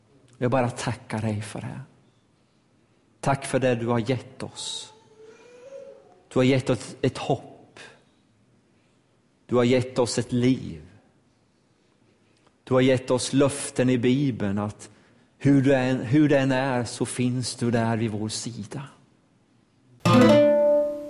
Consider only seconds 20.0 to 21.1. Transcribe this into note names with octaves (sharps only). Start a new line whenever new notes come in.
F3
B3
E4
D4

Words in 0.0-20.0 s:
Jag bara tackar dig för det. Tack för det du har gett oss. Du har gett oss ett hopp. Du har gett oss ett liv. Du har gett oss löften i Bibeln att hur, du än, hur det än är så finns du där vid vår sida.